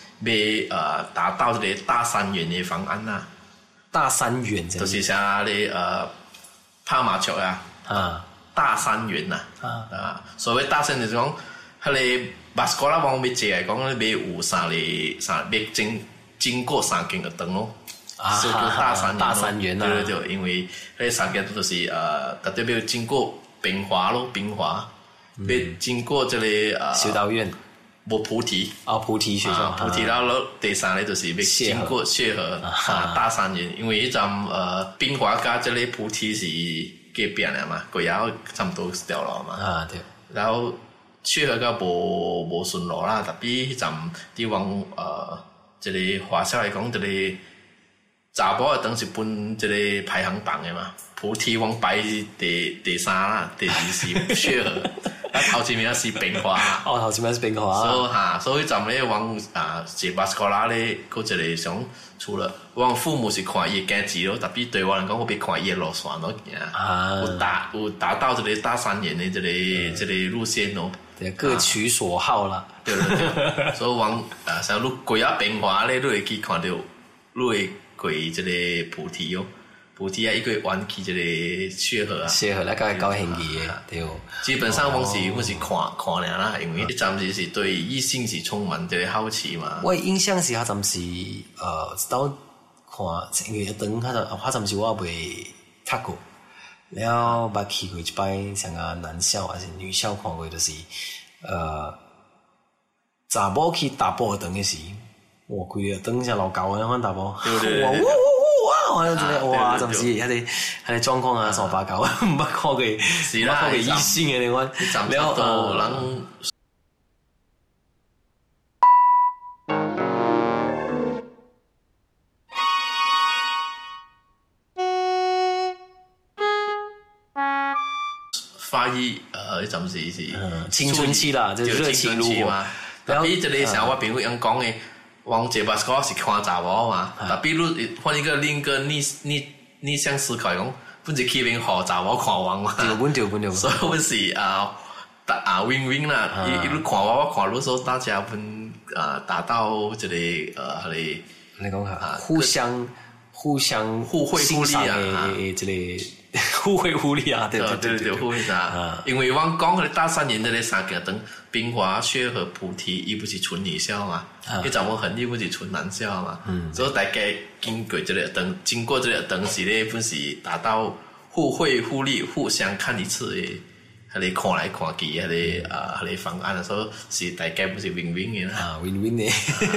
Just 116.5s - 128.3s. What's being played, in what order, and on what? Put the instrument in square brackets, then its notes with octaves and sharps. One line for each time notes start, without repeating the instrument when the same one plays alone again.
[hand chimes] B5
[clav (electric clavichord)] G#2 C#5 A5 [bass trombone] D#3 [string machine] D#4 F4
[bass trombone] A#2 [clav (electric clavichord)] C#3 F#3
[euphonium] D#2 [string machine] C5 C#5 A5
[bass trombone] D#2 [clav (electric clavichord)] D3 [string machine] A3 A#4 [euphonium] B3
[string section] A#5 C#6 D#6 F#6
[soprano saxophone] F#4
[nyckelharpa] G#4
[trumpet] C#4
D6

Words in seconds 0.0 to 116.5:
未呃达到个大三元诶方案啦。大三元，就是像你呃拍麻雀啊。啊，大三元啊。啊，所谓大三元就讲。佢哋巴斯卡拉王咪解，系讲，咪有三个，三，咪经经过三间的灯咯，就个大山对对对，因为那三个都是呃，特别有经过平华咯，平华咪经过这里呃修道院，我菩提啊，菩提学校，菩提嗱咯，第三咧就是咪经过血河，大三元，因为一张呃平华加这里菩提是给变了嘛，鬼窑差不多掉了嘛。啊，对，然后。去嗰个无无顺路啦，特别站啲往呃，即係华社来讲，即係查波嘅東是本即係排行榜的嘛。菩提王排第第三啦，第二是雪河，前面是冰花。哦，前面是冰花。所以哈，所以站咧往啊，十八斯科啦，咧，搁这里想除了往父母是跨越价級咯，特别对我来讲，我比跨越路线咯，有达到这个大三年的即係即个路线咯。各取所好啦，对不对？所以往啊，像如鬼啊变化咧，都会去看到，都会鬼这菩提哟，菩提啊一个弯去这个血河啊，血河那个高兴极了，对哦。基本上我是我是看看啦，因为暂时是对异性是充满这个好奇嘛。我印象是，他暂时呃，到看因为等他的，他暂时我未读过。然后把去过一摆，像啊男校还是女校看过就是呃，查包去打包等于时，我规啊！等一下老高啊，那块打包，哇呜哇哇！好像觉哇，怎么是还得还得状况啊，啥八搞啊，看过是啦，异性啊那块，然后人